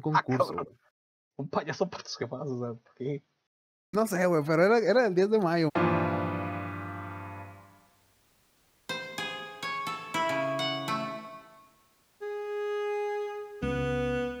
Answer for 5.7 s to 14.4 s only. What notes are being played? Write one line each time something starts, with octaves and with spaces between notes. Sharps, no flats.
G2 A#2 E3 F3 F4
C5
G#4
C#5
A4
E4
C#3
F#5
A3
G#4
C#2 B3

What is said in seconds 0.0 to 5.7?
concurso. un payaso para tus jefas, o sea, ¿qué? No sé, güey, pero era, era el 10 de mayo,